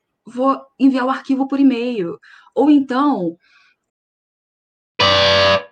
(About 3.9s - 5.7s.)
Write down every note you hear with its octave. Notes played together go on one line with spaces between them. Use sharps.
B4 D5